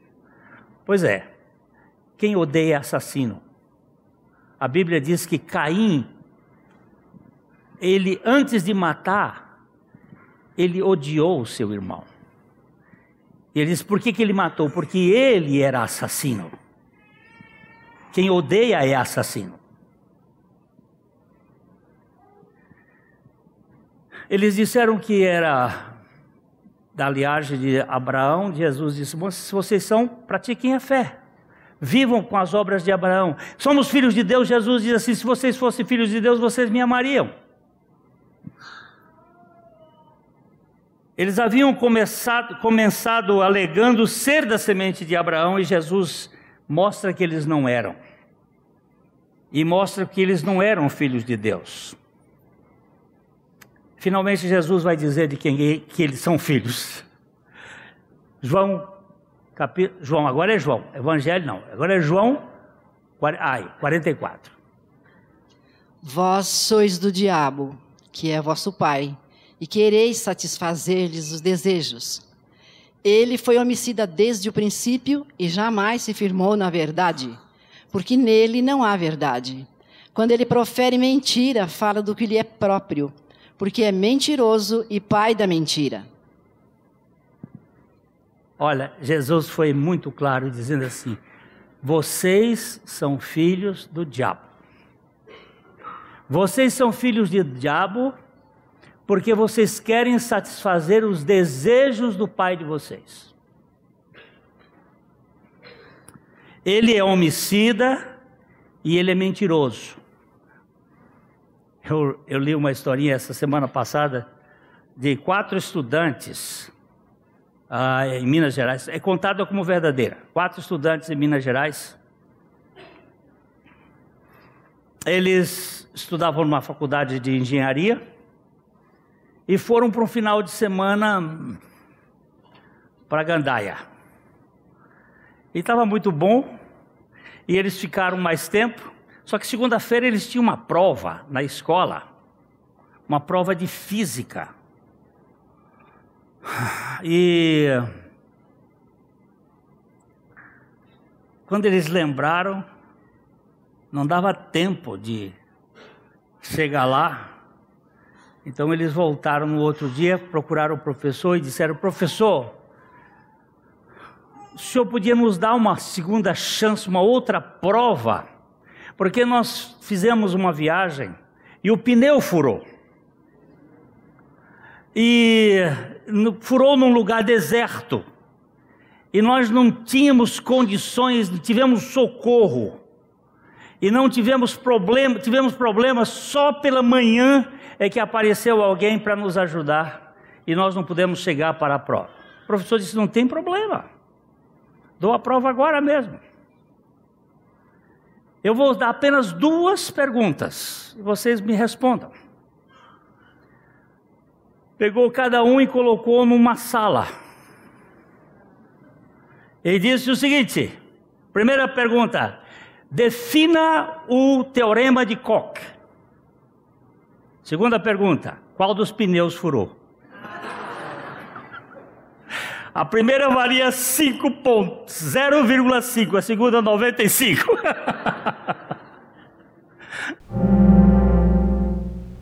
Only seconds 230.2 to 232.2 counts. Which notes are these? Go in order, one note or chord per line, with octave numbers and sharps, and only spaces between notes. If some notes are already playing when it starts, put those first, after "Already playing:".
B1 F3 G3